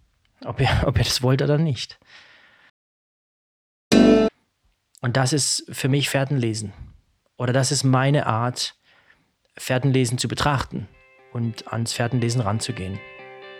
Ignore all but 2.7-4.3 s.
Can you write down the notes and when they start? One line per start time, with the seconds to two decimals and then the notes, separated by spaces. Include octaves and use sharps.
3.92 G1 A3